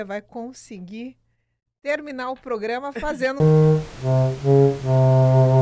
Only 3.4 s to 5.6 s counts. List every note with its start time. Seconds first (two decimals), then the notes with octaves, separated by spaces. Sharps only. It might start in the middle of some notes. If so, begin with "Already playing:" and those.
Already playing: D#3
3.99 C3
4.40 C#3
4.80 C3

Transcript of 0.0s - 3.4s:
vai conseguir terminar o programa fazendo